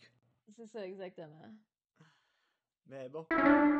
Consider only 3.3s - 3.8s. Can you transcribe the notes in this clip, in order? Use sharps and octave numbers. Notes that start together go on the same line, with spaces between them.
E4
C#4
D4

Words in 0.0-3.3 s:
C'est ça, exactement. Mais bon.